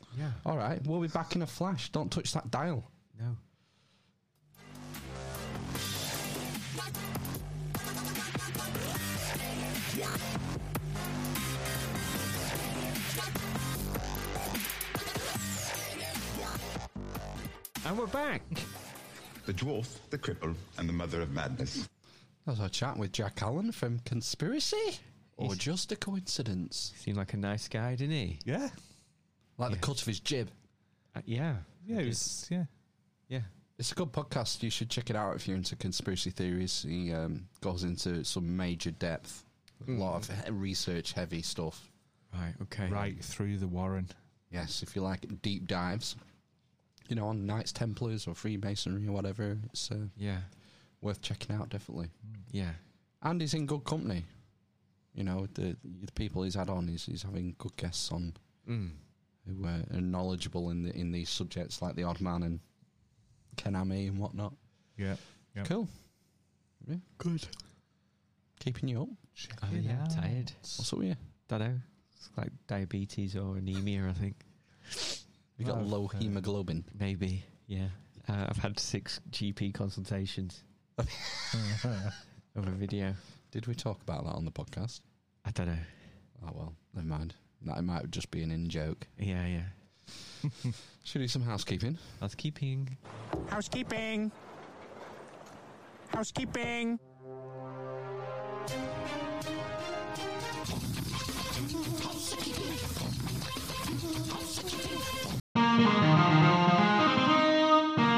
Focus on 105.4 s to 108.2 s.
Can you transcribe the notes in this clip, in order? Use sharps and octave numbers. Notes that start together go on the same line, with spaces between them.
A#3
A#3
G#3
D#3
F3
D#3
F3
F3
G#3
D#4
C4
C4
D#4
A#3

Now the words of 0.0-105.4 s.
Yeah. All right, we'll be back in a flash. Don't touch that dial. No. And we're back. The dwarf, the cripple, and the mother of madness. That was our chat with Jack Allen from Conspiracy, or just a coincidence? Seemed like a nice guy, didn't he? Yeah. Like the cut of his jib. Uh, yeah. Yeah, it was, yeah. Yeah. It's a good podcast. You should check it out if you're into conspiracy theories. He um, goes into some major depth, a lot of he- research heavy stuff. Right. Okay. Right through the Warren. Yes, if you like deep dives, you know, on Knights Templars or Freemasonry or whatever, it's uh, Yeah. worth checking out definitely. Yeah. And he's in good company. You know, the the people he's had on, he's, he's having good guests on Mm. who uh, are knowledgeable in the, in these subjects like the Odd Man and Ken Ammi and whatnot. Yeah. yeah. Cool. Yeah. Good. Keeping you up. Oh, yeah. I'm tired. What's up with you? Don't know. It's like diabetes or anemia, I think. You got Well, low uh, hemoglobin. Maybe. Yeah. Uh, I've had six GP consultations over video. Did we talk about that on the podcast? I don't know. Oh well, never mind. That might just be an in joke. Yeah, yeah. Should do some housekeeping. Housekeeping. Housekeeping. Housekeeping.